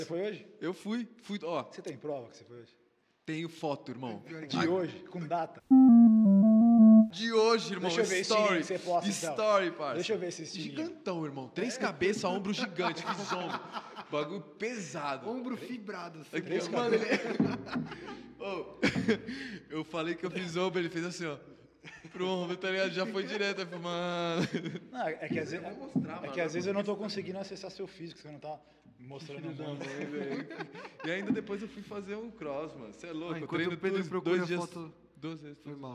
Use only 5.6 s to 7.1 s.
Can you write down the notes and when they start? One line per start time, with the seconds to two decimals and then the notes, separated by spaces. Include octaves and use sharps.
5.70 C4
5.89 A#3
6.07 A3
6.25 G3
6.43 A3
6.61 A#3
6.78 A3